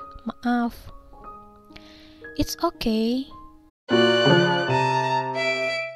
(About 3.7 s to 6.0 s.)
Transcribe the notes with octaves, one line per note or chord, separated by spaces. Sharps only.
A#2 A#3 F#4 D5 F#6
C#3 F3
C3 A5 A#5 D#7
E5 D7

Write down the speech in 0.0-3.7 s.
maaf. It's okay,